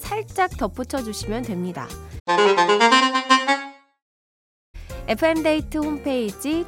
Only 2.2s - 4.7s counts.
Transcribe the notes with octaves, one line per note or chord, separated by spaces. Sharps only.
F3
G#3
G3
F3
G#3
A#3
C4
C4
C4
C4
C#4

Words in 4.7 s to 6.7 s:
FM데이트 홈페이지